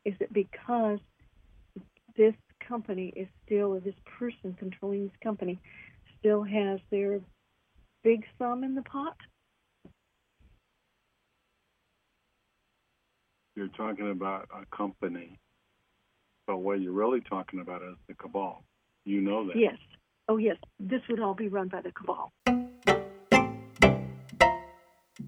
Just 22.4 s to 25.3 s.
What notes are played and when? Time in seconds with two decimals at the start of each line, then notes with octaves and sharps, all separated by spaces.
22.47 B3
22.87 G3 F#4 G4 A4
23.32 A1 C4 A5 C6 D6
23.82 C2 E3 D4 E5 D6
24.41 F3 E5 A#5 B5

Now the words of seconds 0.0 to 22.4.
Is it because this company is still, this person controlling this company, still has their big thumb in the pot? You're talking about a company, but what you're really talking about is the cabal. You know that. Yes. Oh, yes. This would all be run by the cabal.